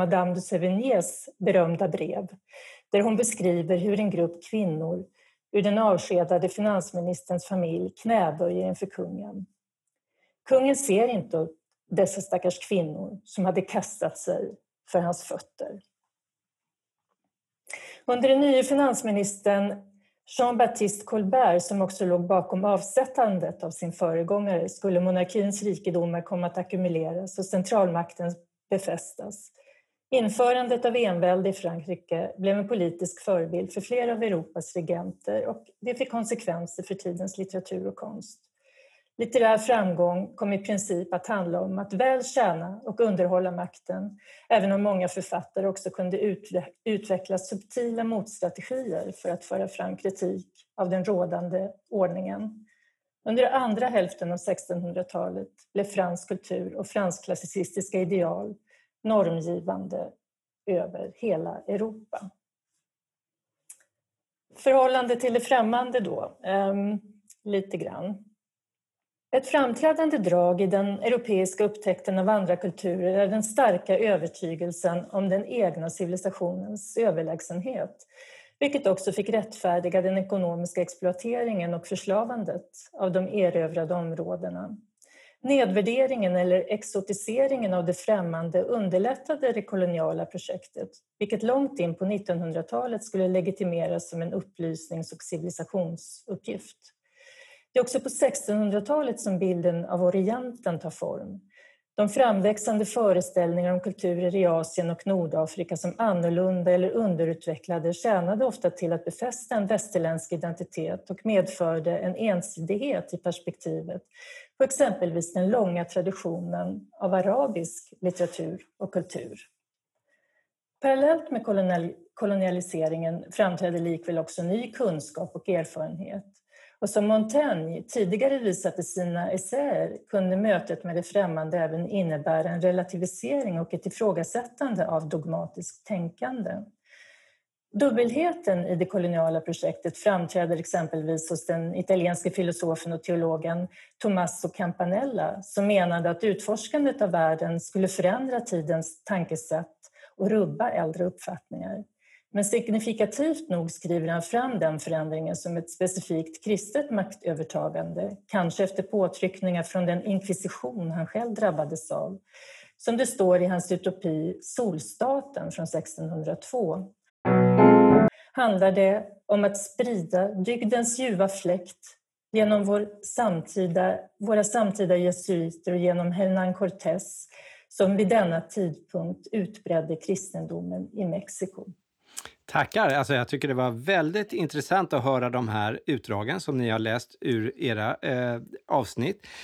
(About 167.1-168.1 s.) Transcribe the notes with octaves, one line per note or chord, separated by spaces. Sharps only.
B2 F#3 B3
G#3 C4 F4 A4
D3 F#3 A3